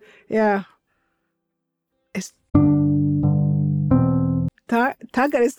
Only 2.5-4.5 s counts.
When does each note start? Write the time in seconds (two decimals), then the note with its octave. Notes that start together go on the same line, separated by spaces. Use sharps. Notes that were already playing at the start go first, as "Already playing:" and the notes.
2.54 G2 D3 D4
3.23 G2 D3
3.91 E2 B2 C4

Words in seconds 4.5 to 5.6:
tā, tagad es